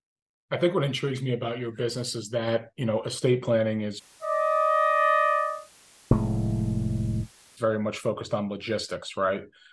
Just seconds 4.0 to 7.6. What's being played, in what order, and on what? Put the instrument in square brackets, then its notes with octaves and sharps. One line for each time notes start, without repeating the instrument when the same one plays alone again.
[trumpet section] D5 D#5
[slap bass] F1 A2 G#3